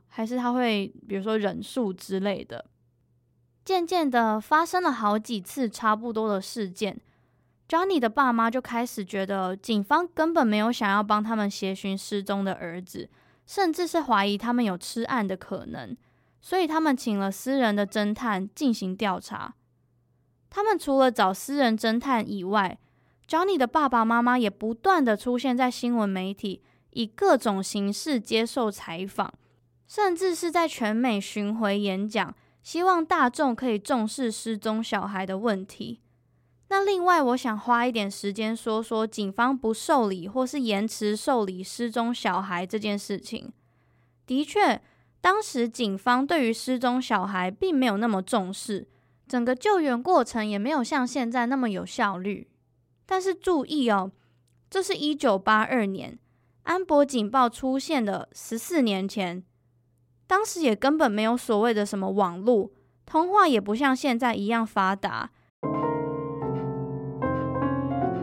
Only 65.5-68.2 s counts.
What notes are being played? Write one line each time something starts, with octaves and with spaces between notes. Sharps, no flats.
D#2 C#3 A3 D#4 C5 C6
C6
A#4 A#5
C#2 C3 F#3 A4 A5
F1 F2 C3 D#3 C4 C5
C5
C#4 C#5
F5
A2 F3 C4 F#4 F#5